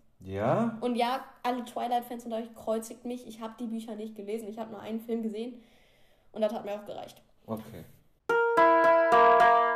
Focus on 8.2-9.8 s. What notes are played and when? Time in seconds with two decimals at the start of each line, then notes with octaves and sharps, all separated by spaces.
8.29 A#4
8.57 E4
8.84 E4
9.12 A#3
9.40 A#3